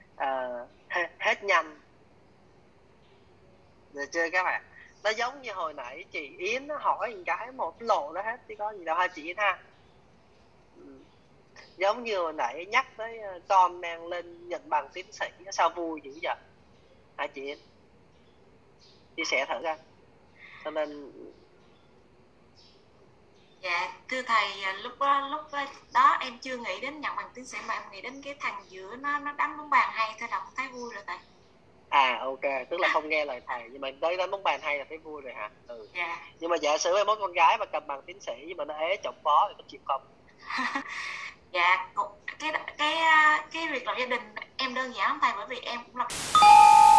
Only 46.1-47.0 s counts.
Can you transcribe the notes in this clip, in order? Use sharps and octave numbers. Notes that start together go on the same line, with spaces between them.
D#6
G#5
A5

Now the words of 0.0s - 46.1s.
ờ, uh, hết, hết nhanh. Được chưa các bạn? Nó giống như hồi nãy chị Yến nó hỏi một cái một lộ đó hết chứ có gì đâu ha chị Yến ha giống như hồi nãy nhắc tới ờ, con đang lên nhận bằng tiến sĩ sao vui dữ vậy? Hả chị? Chia sẻ thử coi. Cho nên dạ thưa thầy ờ, lúc đó lúc đó em chưa nghĩ đến nhận bằng tiến sĩ mà em nghĩ đến cái thằng giữa nó nó đánh bóng bàn hay thôi là cũng thấy vui rồi thầy. À ok tức là không nghe lời thầy nhưng mà tới đánh bóng bàn hay là thấy vui rồi hả? Ừ. Dạ. nhưng mà giả sử với mối con gái mà cầm bằng tiến sĩ nhưng mà nó ế chồng phó thì có chịu không dạ cái cái cái việc lập gia đình em đơn giản lắm thầy bởi vì em cũng lập